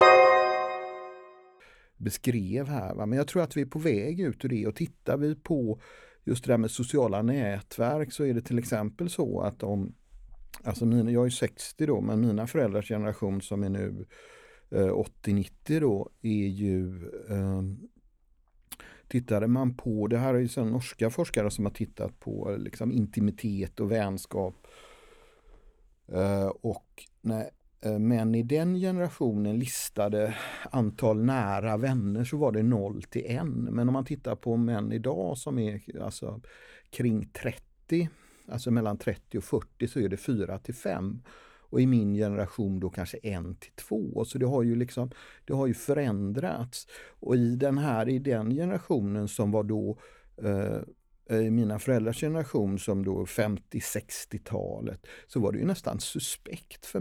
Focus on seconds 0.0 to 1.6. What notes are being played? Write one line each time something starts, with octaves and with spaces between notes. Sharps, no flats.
F#4 C5 D#5 C6 D#6